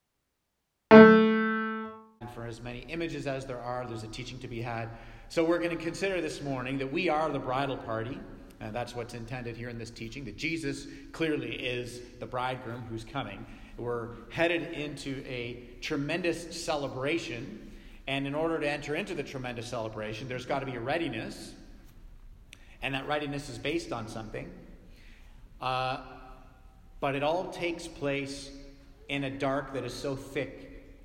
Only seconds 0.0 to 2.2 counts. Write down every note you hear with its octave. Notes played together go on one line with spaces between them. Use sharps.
A3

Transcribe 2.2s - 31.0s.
And for as many images as there are, there's a teaching to be had. So we're going to consider this morning that we are the bridal party. And that's what's intended here in this teaching that Jesus clearly is the bridegroom who's coming. We're headed into a tremendous celebration. And in order to enter into the tremendous celebration, there's got to be a readiness. And that readiness is based on something. Uh, but it all takes place in a dark that is so thick.